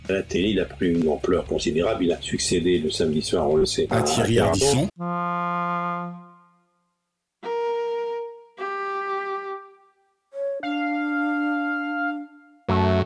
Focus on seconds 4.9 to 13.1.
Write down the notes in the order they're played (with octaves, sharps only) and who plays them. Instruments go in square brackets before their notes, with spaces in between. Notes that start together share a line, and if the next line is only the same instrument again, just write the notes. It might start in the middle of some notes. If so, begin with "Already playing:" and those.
[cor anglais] F3
[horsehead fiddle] A#4
G4
[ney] C#5
[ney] D4 [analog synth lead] F5
[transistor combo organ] F#2 [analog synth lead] A3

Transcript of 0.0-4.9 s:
La télé, il a pris une ampleur considérable. Il a succédé le samedi soir, on le sait. À Thierry Ardisson.